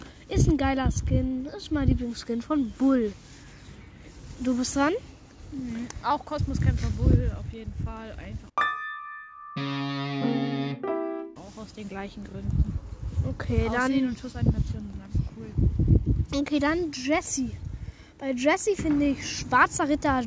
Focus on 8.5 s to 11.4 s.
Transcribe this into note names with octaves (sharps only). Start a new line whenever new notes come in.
D6 D#6 A6
C#3
A#3 C4
E4 G4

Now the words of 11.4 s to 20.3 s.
auch aus den gleichen Gründen. Okay, Aussehen dann. und Schussanimationen sind einfach cool. Okay, dann Jessie. Bei Jessie finde ich schwarzer Ritter